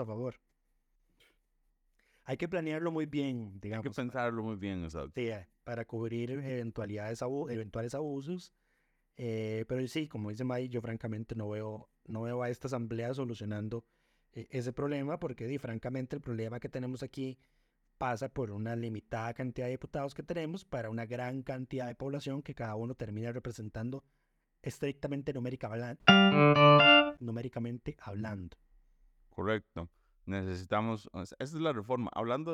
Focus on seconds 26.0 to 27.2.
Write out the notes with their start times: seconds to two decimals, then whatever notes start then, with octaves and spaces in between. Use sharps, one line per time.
26.08 G3 F5
26.32 D3
26.56 D3 D5
26.79 D4 F5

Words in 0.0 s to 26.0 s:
favor. Hay que planearlo muy bien, digamos. Hay que pensarlo muy bien, exacto. Sí, para cubrir eventualidades eventuales abusos. Eh, pero sí, como dice May, yo francamente no veo, no veo a esta asamblea solucionando eh, ese problema, porque di, francamente el problema que tenemos aquí pasa por una limitada cantidad de diputados que tenemos para una gran cantidad de población que cada uno termina representando estrictamente numérica,